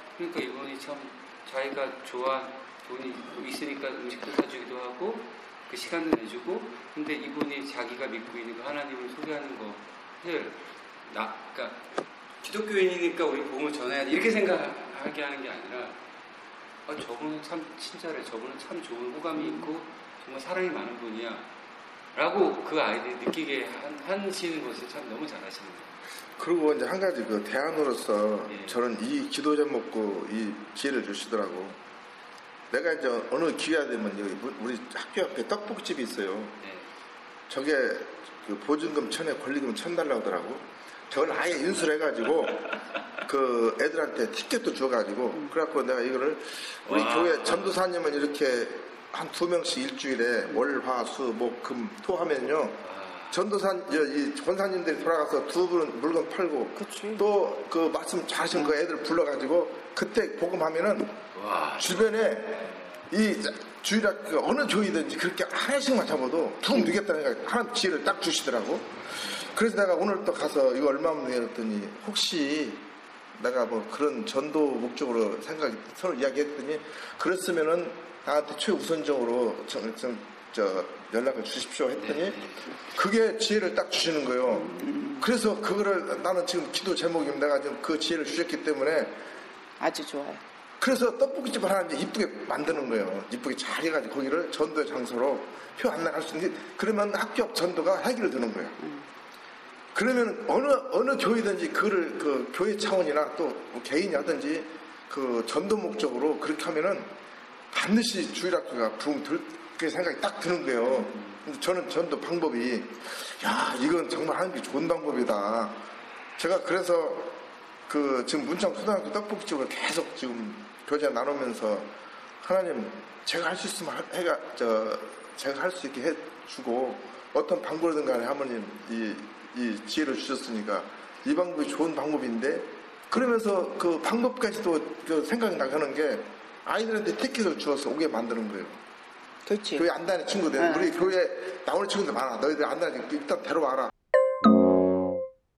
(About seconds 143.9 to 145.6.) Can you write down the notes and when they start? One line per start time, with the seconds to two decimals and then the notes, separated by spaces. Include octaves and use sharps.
144.14 C5 D5
144.44 F#2 A3 C#4 D#6